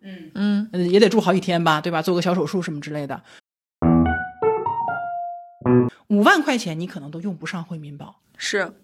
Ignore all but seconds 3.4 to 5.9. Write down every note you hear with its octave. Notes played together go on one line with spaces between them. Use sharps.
E2
F#5
A4
A#5
F5
B2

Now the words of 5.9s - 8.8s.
五万块钱你可能都用不上惠民保。是。